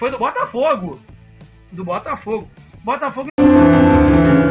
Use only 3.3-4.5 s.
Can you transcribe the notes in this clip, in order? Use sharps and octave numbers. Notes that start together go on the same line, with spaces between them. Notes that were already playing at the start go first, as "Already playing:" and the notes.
F2 C4 D4
E3
F2
D2
E3
C#3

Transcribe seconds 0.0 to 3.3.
foi do Botafogo. Do Botafogo. Botafogo